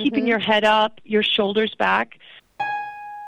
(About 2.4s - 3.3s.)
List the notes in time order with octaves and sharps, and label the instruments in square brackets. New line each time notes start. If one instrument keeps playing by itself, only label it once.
[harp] G#5